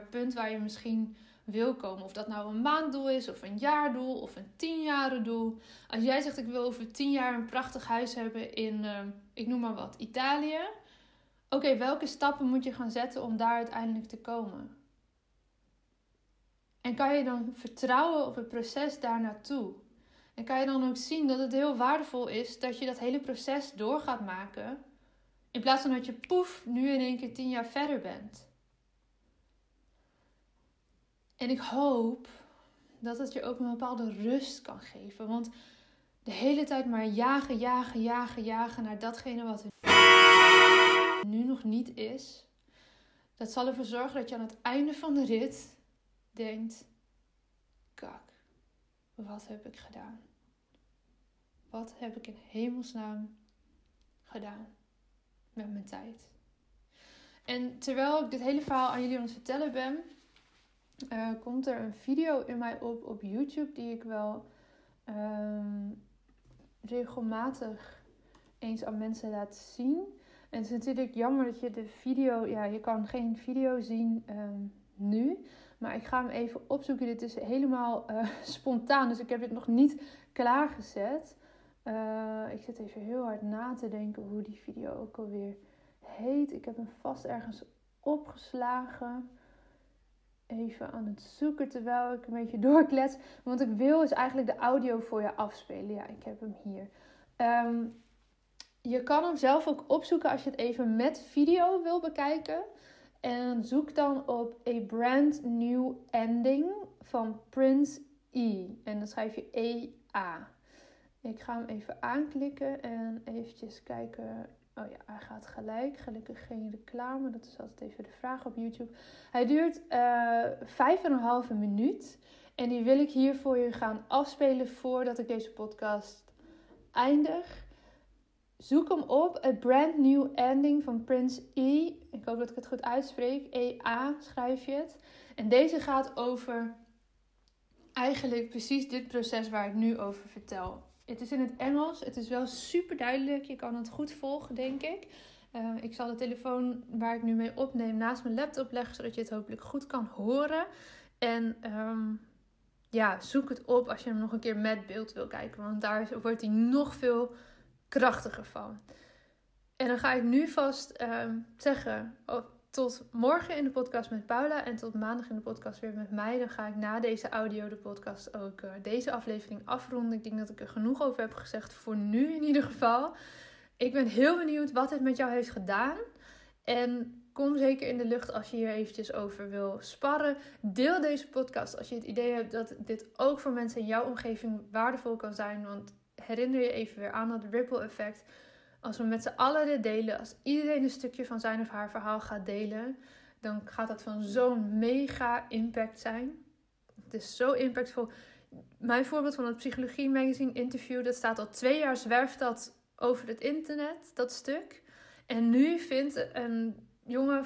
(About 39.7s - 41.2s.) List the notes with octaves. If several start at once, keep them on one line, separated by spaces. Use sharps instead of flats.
E4 F#4 A#4 B5 D#6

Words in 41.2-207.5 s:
nu nog niet is. Dat zal ervoor zorgen dat je aan het einde van de rit denkt: kak, wat heb ik gedaan? Wat heb ik in hemelsnaam gedaan met mijn tijd? En terwijl ik dit hele verhaal aan jullie aan het vertellen ben, uh, komt er een video in mij op op YouTube die ik wel ehm, regelmatig eens aan mensen laat zien. En het is natuurlijk jammer dat je de video, ja, je kan geen video zien ehm, nu. Maar ik ga hem even opzoeken. Dit is helemaal uh, spontaan, dus ik heb het nog niet klaargezet. Uh, ik zit even heel hard na te denken hoe die video ook alweer heet. Ik heb hem vast ergens opgeslagen even aan het zoeken terwijl ik een beetje doorklets. Want ik wil is eigenlijk de audio voor je afspelen. Ja, ik heb hem hier. Ehm, je kan hem zelf ook opzoeken als je het even met video wil bekijken. En zoek dan op A Brand New Ending van Prince E. En dan schrijf je E-A. Ik ga hem even aanklikken en eventjes kijken Oh ja, hij gaat gelijk. Gelukkig geen reclame. Dat is altijd even de vraag op YouTube. Hij duurt uh, vijf en een halve minuut. En die wil ik hier voor je gaan afspelen voordat ik deze podcast eindig. Zoek hem op. A Brand New Ending van Prince E. Ik hoop dat ik het goed uitspreek. E-A schrijf je het. En deze gaat over eigenlijk precies dit proces waar ik nu over vertel. Het is in het Engels. Het is wel super duidelijk. Je kan het goed volgen, denk ik. Uh, ik zal de telefoon waar ik nu mee opneem naast mijn laptop leggen, zodat je het hopelijk goed kan horen. En um, ja, zoek het op als je hem nog een keer met beeld wil kijken, want daar wordt hij nog veel krachtiger van. En dan ga ik nu vast um, zeggen, oh, tot morgen in de podcast met Paula en tot maandag in de podcast weer met mij. Dan ga ik na deze audio de podcast ook uh, deze aflevering afronden. Ik denk dat ik er genoeg over heb gezegd voor nu in ieder geval. Ik ben heel benieuwd wat het met jou heeft gedaan. En kom zeker in de lucht als je hier eventjes over wil sparren. Deel deze podcast als je het idee hebt dat dit ook voor mensen in jouw omgeving waardevol kan zijn. Want herinner je even weer aan dat ripple effect als we met z'n allen dit delen, als iedereen een stukje van zijn of haar verhaal gaat delen, dan gaat dat van zo'n mega impact zijn. Het is zo impactvol. Mijn voorbeeld van het Psychologie Magazine interview, dat staat al twee jaar zwerft dat over het internet, dat stuk. En nu vindt een jongen